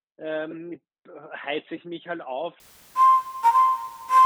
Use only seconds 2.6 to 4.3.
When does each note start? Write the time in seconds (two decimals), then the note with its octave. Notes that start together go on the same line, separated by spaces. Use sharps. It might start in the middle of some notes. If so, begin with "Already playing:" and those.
2.97 C6
3.44 A#5
3.53 C6
4.10 C6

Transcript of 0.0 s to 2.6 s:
ähm, heize ich mich halt auf.